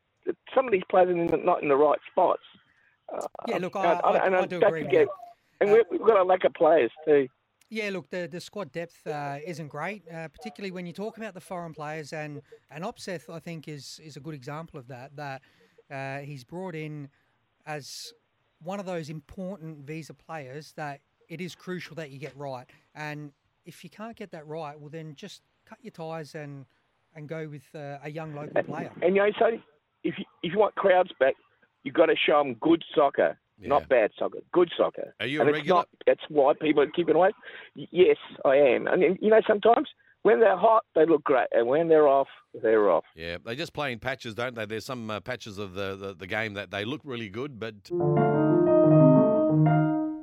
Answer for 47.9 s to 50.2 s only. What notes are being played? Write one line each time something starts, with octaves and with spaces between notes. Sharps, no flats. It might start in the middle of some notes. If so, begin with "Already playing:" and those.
Already playing: F3
D3
A3 F5
D#4
F3
D#4 D#5
D#3
D#5
C3
A3
D#4
D#3
D#4 F5